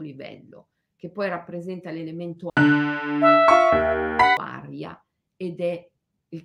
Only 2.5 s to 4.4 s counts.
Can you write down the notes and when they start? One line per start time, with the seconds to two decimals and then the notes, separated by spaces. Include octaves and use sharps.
2.57 D3 F#6
3.22 E5
3.48 F4 C#6
3.72 D#2
4.19 F#5 B5 B6